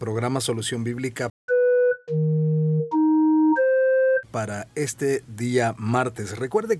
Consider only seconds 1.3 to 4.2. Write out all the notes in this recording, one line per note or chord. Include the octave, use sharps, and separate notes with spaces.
B4
D#3
D#4
C5